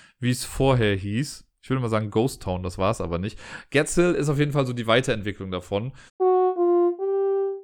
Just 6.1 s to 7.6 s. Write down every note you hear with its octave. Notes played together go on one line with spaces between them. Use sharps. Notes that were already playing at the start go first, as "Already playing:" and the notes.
F#4
F4
G4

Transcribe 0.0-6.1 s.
wie es vorher hieß ich würde mal sagen Ghost Town, das war es aber nicht. Getzel ist auf jeden Fall so die Weiterentwicklung davon.